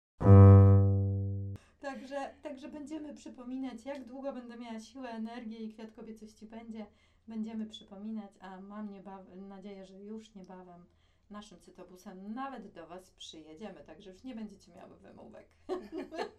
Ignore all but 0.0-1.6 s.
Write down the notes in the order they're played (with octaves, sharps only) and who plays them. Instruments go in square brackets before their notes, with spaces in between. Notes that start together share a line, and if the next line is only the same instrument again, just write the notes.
[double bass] G2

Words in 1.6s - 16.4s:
Także, także będziemy przypominać, jak długo będę miała siłę, energię i kwiat kobiecości będzie. Będziemy przypominać, a mam nieba- nadzieję, że już niebawem naszym cytobusem nawet do Was przyjedziemy, także już nie będziecie miały wymówek.